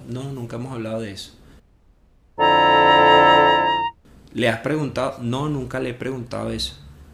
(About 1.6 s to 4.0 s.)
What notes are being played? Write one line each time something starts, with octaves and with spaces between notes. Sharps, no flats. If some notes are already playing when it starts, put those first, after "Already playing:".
F2 D3 E4 A4 A#5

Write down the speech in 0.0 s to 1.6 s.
No, nunca hemos hablado de eso.